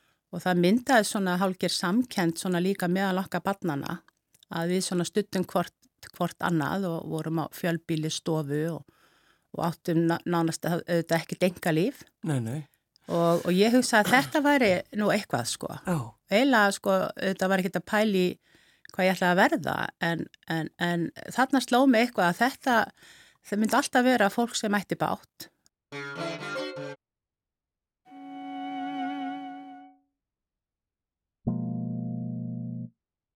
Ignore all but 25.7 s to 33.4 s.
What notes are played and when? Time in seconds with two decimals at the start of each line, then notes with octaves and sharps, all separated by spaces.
25.92 C#3
26.15 E2 D3 E4
26.39 D3 G3 F4
26.55 D4 F#4 C5
26.76 C#3
28.10 C#4 F#5
31.47 B2 F3 G#3 A#3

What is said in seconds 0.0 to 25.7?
og það myndaði svona hálgir samkend svona líka meðal okkar barnana að við svona stuttum hvort, hvort annað og vorum á fjölbíli stofu og, og áttum nánast að auðvitað ekki denga líf nei, nei. Og, og ég hugsa að þetta væri nú eitthvað sko oh. eila sko auðvitað var ekki að pæli hvað ég ætlaði að verða en, en, en þarna sló mig eitthvað að þetta það myndi alltaf vera fólk sem ætti bátt